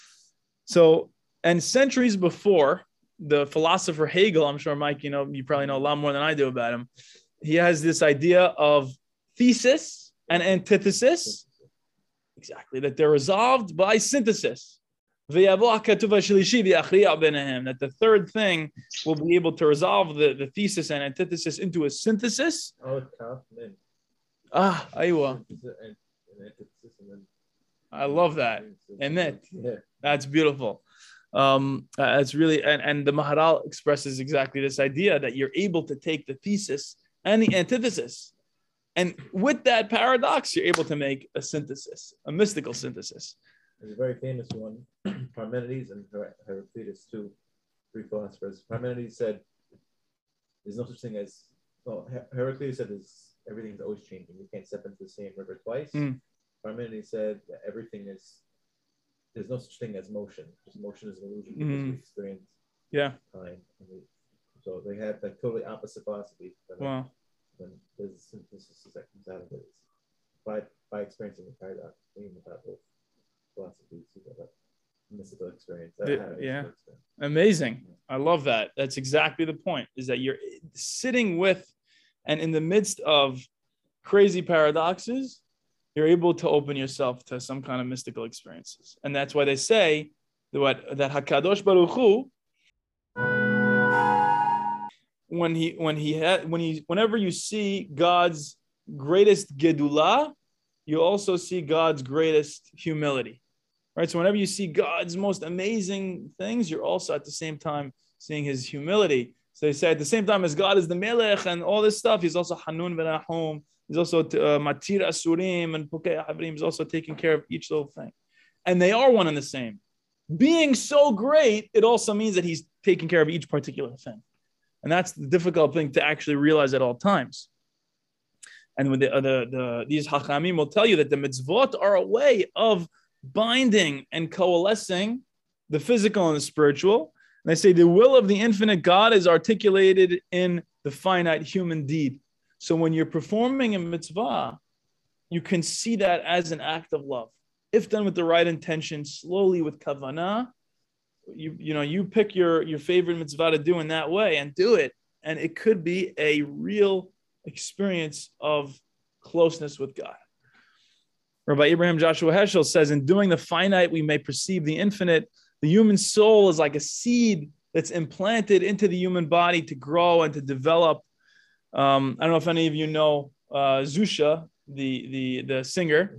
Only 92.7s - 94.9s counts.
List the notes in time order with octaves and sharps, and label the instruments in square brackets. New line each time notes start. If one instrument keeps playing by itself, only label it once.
[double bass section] B2 D3 G#3 [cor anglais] B4
[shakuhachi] G#5 [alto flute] A#5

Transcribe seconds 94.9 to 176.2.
when he when he had when he whenever you see God's greatest gedula, you also see God's greatest humility. Right. So whenever you see God's most amazing things, you're also at the same time seeing his humility. So they say at the same time as God is the Melech and all this stuff, he's also Hanun V'Rahum. He's also uh, Matir Asurim and Pukei Havrim. He's also taking care of each little thing. And they are one and the same. Being so great, it also means that he's taking care of each particular thing. And that's the difficult thing to actually realize at all times. And with the, uh, the, the these hachamim will tell you that the mitzvot are a way of binding and coalescing the physical and the spiritual. And they say the will of the infinite God is articulated in the finite human deed. So when you're performing a mitzvah, you can see that as an act of love. If done with the right intention, slowly with kavanah, you you know you pick your your favorite mitzvah to do in that way and do it, and it could be a real experience of closeness with God. Rabbi Abraham Joshua Heschel says, in doing the finite, we may perceive the infinite. The human soul is like a seed that's implanted into the human body to grow and to develop. Um, I don't know if any of you know uh, Zusha, the, the, the singer,